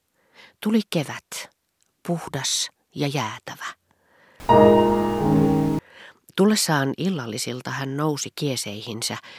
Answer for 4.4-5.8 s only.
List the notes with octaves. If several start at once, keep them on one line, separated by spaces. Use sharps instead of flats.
A#2 G#3 D#4 A#5
D#3 G#3 C#4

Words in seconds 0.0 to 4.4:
Tuli kevät, puhdas ja jäätävä.